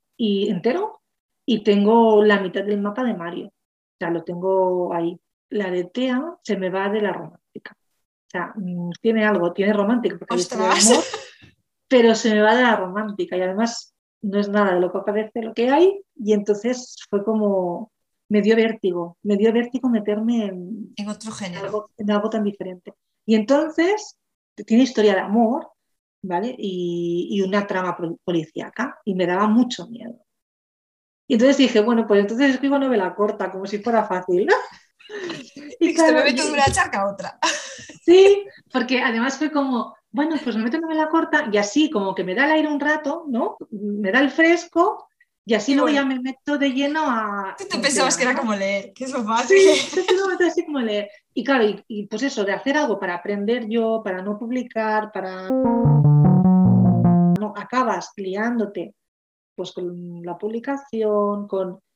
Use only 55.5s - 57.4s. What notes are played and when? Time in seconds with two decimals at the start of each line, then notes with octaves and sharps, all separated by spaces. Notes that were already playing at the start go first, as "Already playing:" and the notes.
Already playing: C4
55.64 A#3
55.85 D3
56.04 D3
56.24 F#3
56.44 F#3
56.65 A#2
56.85 F3
57.04 F3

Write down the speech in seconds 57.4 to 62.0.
no... Acabas liándote pues con la publicación, con...